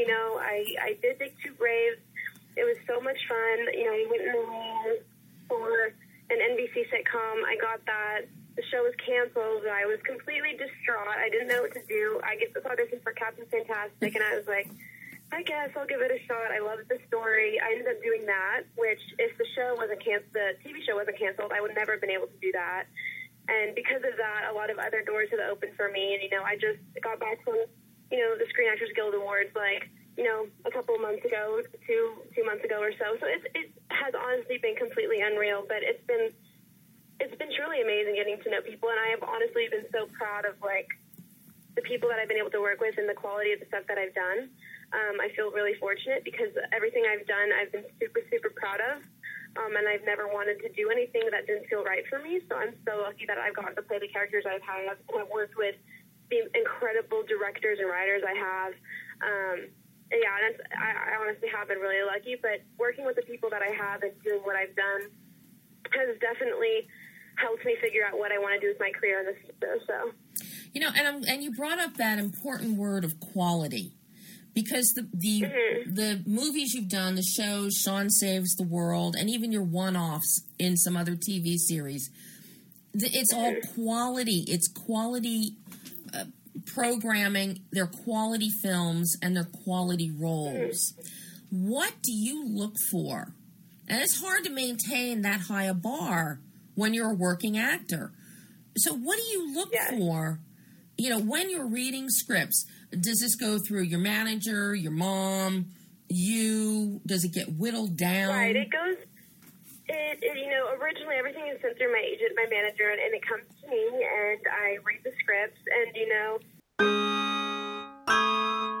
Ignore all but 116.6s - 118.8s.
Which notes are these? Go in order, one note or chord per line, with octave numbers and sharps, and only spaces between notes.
G#3 C#4 D#6 G6
A3 B5 C#6 D#6 E6 G6 G#6